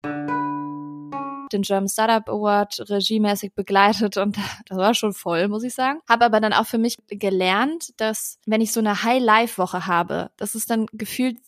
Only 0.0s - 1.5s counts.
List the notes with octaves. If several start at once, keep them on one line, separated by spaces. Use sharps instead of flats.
D3
B4
C#4